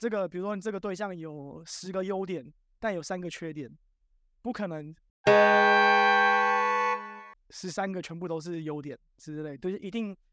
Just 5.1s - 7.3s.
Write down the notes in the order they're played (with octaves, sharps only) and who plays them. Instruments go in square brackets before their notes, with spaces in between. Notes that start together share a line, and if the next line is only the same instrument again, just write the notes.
[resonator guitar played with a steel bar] G#3 [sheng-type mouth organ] B4 A5 C#6 [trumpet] G5